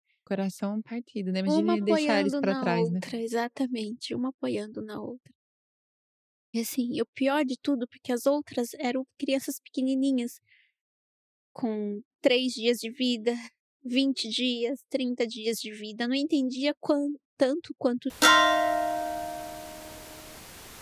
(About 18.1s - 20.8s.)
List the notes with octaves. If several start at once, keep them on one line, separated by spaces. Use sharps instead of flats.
D#4 E5 F5 C6